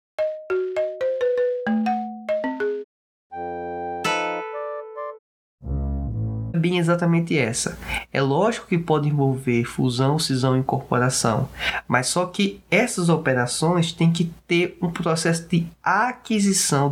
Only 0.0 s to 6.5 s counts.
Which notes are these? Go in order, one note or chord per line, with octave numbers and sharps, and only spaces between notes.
D#5
F#4
D#5
C5
B4
B4
A3
F#5
D#5
C4
G#4
F2 G5
F3 D#4 A4 B4
D5
D5 C6
C#2
A1